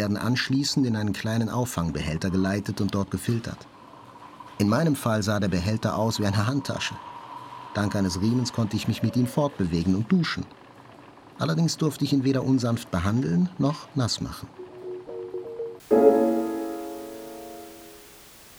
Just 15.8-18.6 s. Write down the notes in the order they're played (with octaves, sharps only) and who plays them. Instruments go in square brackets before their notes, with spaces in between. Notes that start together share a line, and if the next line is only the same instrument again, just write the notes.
[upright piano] A#3 C#4 E4 G#4 A4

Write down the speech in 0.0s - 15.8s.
werden anschließend in einen kleinen Auffangbehälter geleitet und dort gefiltert. In meinem Fall sah der Behälter aus wie eine Handtasche. Dank eines Riemens konnte ich mich mit ihm fortbewegen und duschen. Allerdings durfte ich ihn weder unsanft behandeln noch nass machen.